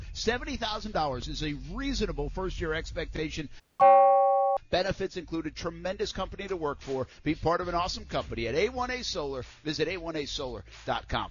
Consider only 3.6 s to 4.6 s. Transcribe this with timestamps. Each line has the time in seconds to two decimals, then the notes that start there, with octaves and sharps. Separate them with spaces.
3.80 C#5 G5 C#6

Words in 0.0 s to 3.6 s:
$70,000 is a reasonable first year expectation.